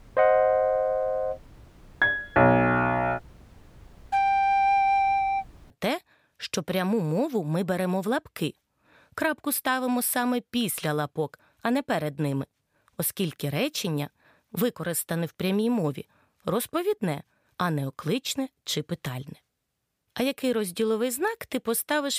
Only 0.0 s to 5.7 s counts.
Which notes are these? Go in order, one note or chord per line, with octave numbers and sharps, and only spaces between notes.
C5 D#5 F#5
G#6
B1
G5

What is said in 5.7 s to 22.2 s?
те, що пряму мову ми беремо в лапки. Крапку ставимо саме після лапок, а не перед ними, оскільки речення, використане в прямій мові, розповідне, а не окличне чи питальне. А який розділовий знак ти поставиш